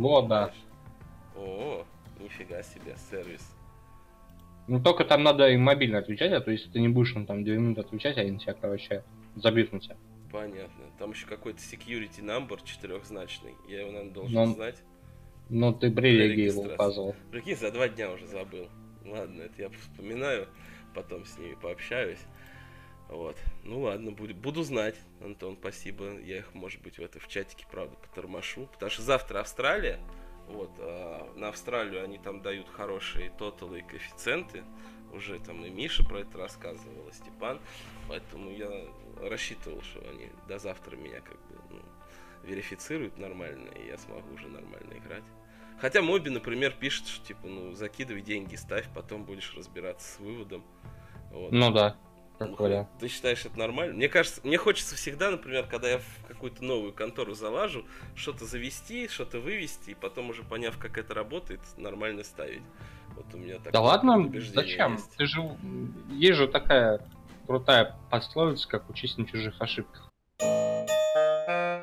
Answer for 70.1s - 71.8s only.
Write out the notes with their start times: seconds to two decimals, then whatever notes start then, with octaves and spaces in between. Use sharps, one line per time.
70.40 A1 D#5
70.88 D#5 A5
71.15 D#3
71.47 F3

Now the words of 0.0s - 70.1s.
Вот, да. О, нифига себе, сервис. Ну, только там надо и мобильно отвечать, а то если ты не будешь он там 2 минуты отвечать, они тебя, короче, забьют на тебя. Понятно. Там еще какой-то security number четырехзначный. Я его, наверное, должен Но... знать. Ну, ты привилегии его указывал. Прикинь, за два дня уже забыл. Ладно, это я вспоминаю, потом с ними пообщаюсь. Вот. Ну ладно, буду, буду знать, Антон, спасибо. Я их, может быть, в это в чатике, правда, потормошу. Потому что завтра Австралия. Вот, а на Австралию они там дают хорошие тоталы и коэффициенты. Уже там и Миша про это рассказывал, и Степан. Поэтому я рассчитывал, что они до завтра меня как бы ну, верифицируют нормально, и я смогу уже нормально играть. Хотя Моби, например, пишет, что типа, ну, закидывай деньги, ставь, потом будешь разбираться с выводом. Вот. Ну да. Как ну, Ты считаешь это нормально? Мне кажется, мне хочется всегда, например, когда я в какую-то новую контору залажу, что-то завести, что-то вывести, и потом уже поняв, как это работает, нормально ставить. Вот у меня так. Да ладно, зачем? Есть. Ты же есть же такая крутая пословица, как учись на чужих ошибках.